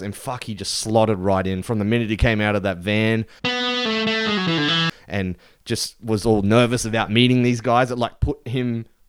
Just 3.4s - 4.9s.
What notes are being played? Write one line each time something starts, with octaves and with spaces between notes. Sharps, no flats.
B3
A3
A3
G#3
F#3
E3
D3
E3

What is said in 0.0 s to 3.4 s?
And fuck, he just slotted right in from the minute he came out of that van